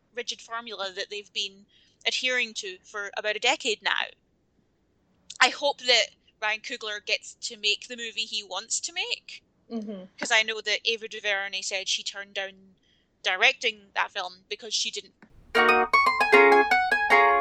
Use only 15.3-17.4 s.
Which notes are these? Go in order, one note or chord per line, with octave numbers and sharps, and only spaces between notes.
A#3 D#4 F#4 F6
D#6
C#6
C6
G#5
C#4 F4 G#4 A#5
G#5
F#5
G#5
C#4 F4 G#4 A#5